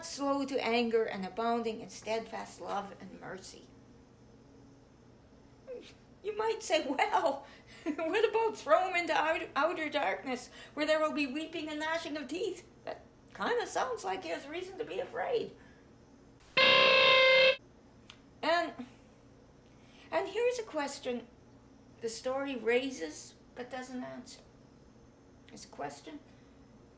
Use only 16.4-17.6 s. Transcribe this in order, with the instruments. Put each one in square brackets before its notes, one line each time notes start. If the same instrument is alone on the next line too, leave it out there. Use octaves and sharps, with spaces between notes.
[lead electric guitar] C5 C#5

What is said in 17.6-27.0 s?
And and here's a question the story raises but doesn't answer. It's a question